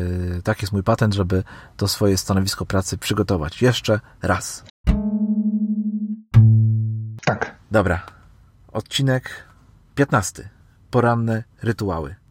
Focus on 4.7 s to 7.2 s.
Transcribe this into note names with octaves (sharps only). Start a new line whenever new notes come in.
G#3 A3
A2